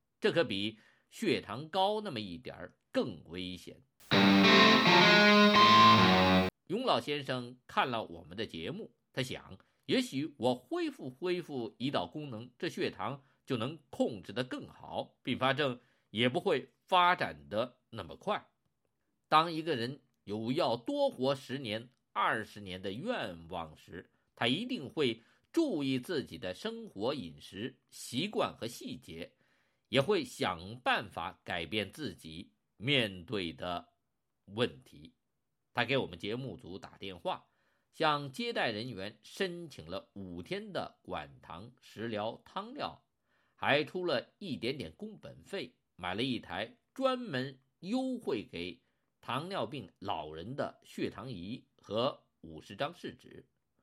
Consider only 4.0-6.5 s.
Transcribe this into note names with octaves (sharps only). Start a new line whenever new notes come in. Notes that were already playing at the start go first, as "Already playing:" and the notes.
C#2 G2
A3 C4
F3 F#3
G#3
A2 C6
F#2